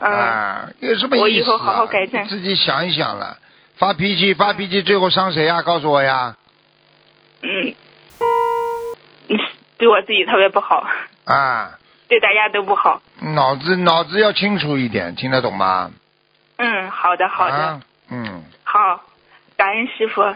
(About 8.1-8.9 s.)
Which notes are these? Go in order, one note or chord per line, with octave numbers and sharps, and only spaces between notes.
A#4 B5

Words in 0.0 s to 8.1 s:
嗯。啊，有什么意思、啊？我以后好好改正自己想一想了，发脾气发脾气，最后伤谁呀？告诉我呀！嗯，